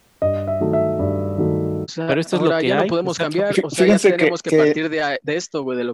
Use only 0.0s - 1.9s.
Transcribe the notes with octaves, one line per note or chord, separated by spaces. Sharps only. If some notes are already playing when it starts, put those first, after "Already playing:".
G2 D#5
E5
D#3 F#3 A3
E5
G2
D#3 F#3 A3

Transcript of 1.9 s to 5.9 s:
O sea, pero esto es lo que ya hay. no podemos cambiar. O sea, Fíjense ya tenemos que, que, que partir de, de, esto, güey, de lo